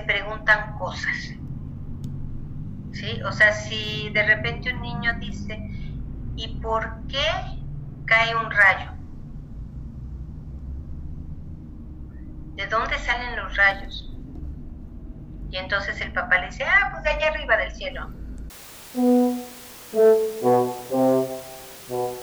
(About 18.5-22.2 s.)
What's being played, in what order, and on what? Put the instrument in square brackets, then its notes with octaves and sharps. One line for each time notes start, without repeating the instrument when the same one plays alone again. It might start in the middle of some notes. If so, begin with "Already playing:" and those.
[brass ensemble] B3
A3
B2
C3
B2